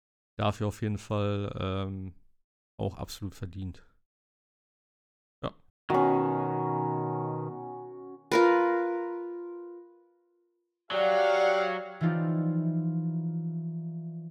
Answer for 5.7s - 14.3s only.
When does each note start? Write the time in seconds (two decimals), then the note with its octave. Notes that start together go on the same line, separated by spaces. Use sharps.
5.90 B2 D#3 C#4 F#4
8.32 F4 A#4 B4
10.91 F#3 G4 D5 F5 F#5
12.01 E3 F3 D#4 F4 G4 D5